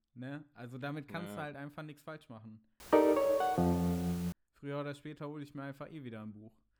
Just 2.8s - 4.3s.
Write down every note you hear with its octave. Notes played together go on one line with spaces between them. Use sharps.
D#4 G4 A4 A#4 D5
C#5
F#5
F2 F3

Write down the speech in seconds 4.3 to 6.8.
Früher oder später hole ich mir einfach eh wieder ein Buch.